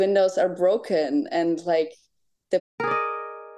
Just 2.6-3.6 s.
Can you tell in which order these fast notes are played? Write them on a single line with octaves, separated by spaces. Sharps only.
A#4 G#4 D5 D#5